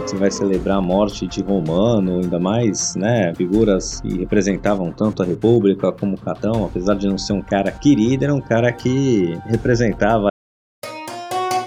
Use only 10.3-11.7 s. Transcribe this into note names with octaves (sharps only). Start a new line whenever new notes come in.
D#4
F4
F#4
F#4